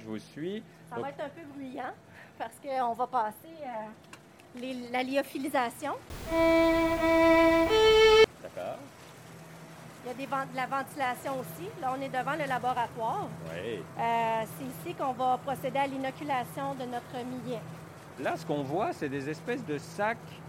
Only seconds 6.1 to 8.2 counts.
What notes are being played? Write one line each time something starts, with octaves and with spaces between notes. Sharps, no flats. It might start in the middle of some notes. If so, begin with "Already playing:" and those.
E4
E4
A4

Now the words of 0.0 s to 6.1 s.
Je vous suis. Ça va être un peu bruyant parce qu'on va passer la lyophilisation.